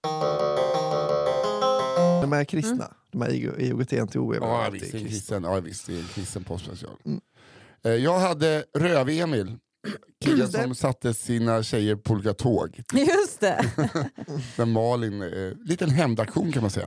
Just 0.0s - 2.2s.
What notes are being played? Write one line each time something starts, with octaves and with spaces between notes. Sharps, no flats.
D#3
D2
D2
C3
D#3
D2
D2
C3
G#3
C4
C3
F3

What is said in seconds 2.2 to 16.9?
en med kristna. De här IOGT, NTO är väl Ja alltid visst, kristen, ja, visst, det är en kristen påskspecial. Eh, jag hade Röv-Emil Killen som satte sina tjejer på olika tåg. Just det. Där Malin, eh, liten hämndaktion kan man säga.